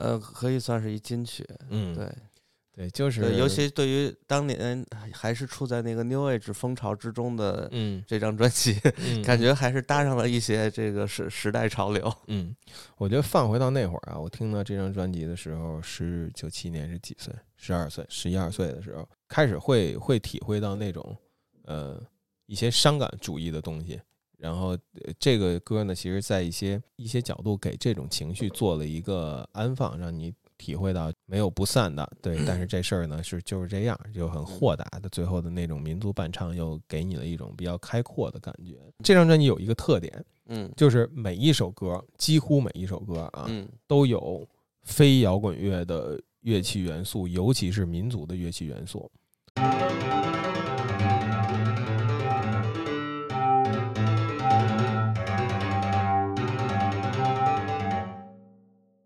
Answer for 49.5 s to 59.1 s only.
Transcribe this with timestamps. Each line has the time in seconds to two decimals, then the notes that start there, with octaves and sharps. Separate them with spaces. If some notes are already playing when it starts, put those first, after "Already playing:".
49.57 C3
49.64 D3
49.72 E3
49.79 F#3
49.89 E3
50.00 C3
50.11 D3
50.23 E3
50.33 E3
50.44 F#3
50.55 E3
50.66 C3
50.78 B2
50.88 G2
50.99 G2
51.10 B2
51.21 A2
51.32 G2
51.43 A2
51.49 B2
51.54 A2
51.65 B2
51.77 B2
51.86 A2
51.98 B2
52.09 D3
52.19 C3
52.30 B2
52.37 G2
52.42 A2
52.52 G2
52.63 D3
52.75 E3
52.86 D3
53.30 C3
53.65 A2
53.73 B2
53.95 A2
54.07 E3
54.17 E3
54.29 D3
54.39 C3
54.50 A2
54.59 B2
54.68 A2
54.79 B2
54.87 A2
55.15 F#2
55.27 G2
55.38 B2
55.49 G2
55.60 G2
55.71 G2
55.82 G2
55.93 G2
56.37 B2
56.48 C3
56.59 B2
56.69 G2
56.80 G2
56.92 G2
57.03 B2
57.13 C3
57.25 C3
57.36 C3
57.46 D3
57.57 G2
57.68 D3
57.80 G2
57.91 F#2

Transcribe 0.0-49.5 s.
呃，可以算是一金曲。嗯，对。对，就是尤其对于当年还是处在那个 New Age 风潮之中的，嗯，这张专辑，感觉还是搭上了一些这个时时代潮流。嗯，我觉得放回到那会儿啊，我听到这张专辑的时候是九七年，是几岁？十二岁，十一二岁的时候，开始会会体会到那种呃一些伤感主义的东西。然后这个歌呢，其实在一些一些角度给这种情绪做了一个安放，让你。体会到没有不散的，对，但是这事儿呢是就是这样，就很豁达的。最后的那种民族伴唱又给你了一种比较开阔的感觉。这张专辑有一个特点，嗯，就是每一首歌，几乎每一首歌啊，嗯，都有非摇滚乐的乐器元素，尤其是民族的乐器元素。